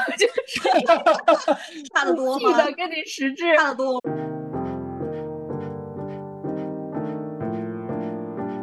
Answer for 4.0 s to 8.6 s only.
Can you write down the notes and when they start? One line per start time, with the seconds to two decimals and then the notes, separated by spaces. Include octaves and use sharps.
4.04 C3 D#3 A#3
4.53 F2 C3 G3 C4
5.00 D#3 A#3 D#4
5.49 G2 D3 G3 A#3
5.96 D3 G3 D4
6.44 D#3 G3 C4 D#4
6.92 D#3 A3 D4
7.40 A2 F3 A#3
7.89 A2 F3 A#3 D4
8.37 A#2 G3 D4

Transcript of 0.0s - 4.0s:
就是差得多 吗？记得跟你实质差得多吗？